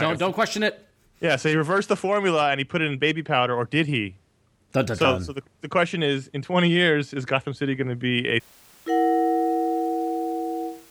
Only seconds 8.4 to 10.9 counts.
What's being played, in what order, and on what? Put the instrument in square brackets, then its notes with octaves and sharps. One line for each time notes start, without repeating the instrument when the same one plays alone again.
[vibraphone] E4 A#4 F#5